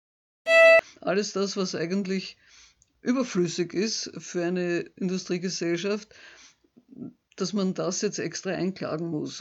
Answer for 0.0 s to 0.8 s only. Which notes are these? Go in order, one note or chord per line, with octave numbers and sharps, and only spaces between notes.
E5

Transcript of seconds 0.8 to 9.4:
alles das, was eigentlich überflüssig ist für eine Industriegesellschaft, dass man das jetzt extra einklagen muss.